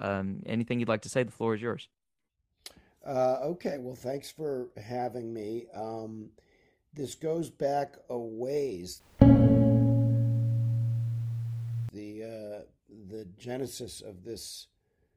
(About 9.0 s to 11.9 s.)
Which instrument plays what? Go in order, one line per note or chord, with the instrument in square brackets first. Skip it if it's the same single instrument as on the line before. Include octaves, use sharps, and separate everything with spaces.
[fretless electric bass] A#2 A3 C#4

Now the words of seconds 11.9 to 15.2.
The uh, the genesis of this